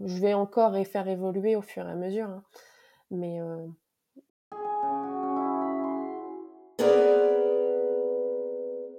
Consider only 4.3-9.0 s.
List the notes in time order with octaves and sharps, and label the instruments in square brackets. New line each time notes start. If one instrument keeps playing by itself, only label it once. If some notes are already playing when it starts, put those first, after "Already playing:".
[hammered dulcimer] G#4
G#5
C#3
F#4
C#4
E4
B5
C6
[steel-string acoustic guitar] B3 C4 G#4 A#4 B4 D5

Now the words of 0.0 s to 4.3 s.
Je vais encore et faire évoluer au fur et à mesure hein. mais euh,